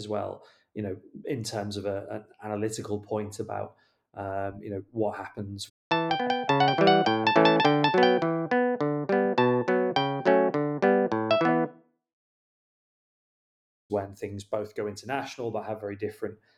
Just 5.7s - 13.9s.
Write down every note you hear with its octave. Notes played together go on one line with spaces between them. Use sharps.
E3 A5
G5
B3
G5
C#3 A5
F#5
G5
E3 G3
F#5
A2 G5
A5
E3 A3 C#4
A5
A5
D3 G5
A5
F#3 B3
G5
E3
B3
D3
G3 B3
B2 A5
F#3 B3
C#3 G5
F#3 A3 C#4
D3
G3 B3
A2
E5
E3 B3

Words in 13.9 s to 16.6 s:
when things both go international but have very different